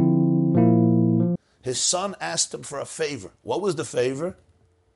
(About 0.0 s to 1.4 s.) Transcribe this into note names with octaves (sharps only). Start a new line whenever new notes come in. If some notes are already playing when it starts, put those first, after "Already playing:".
Already playing: D3 F3 C4 E4
A#2 F3 A#3 E4
F3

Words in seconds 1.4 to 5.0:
His son asked him for a favor. What was the favor?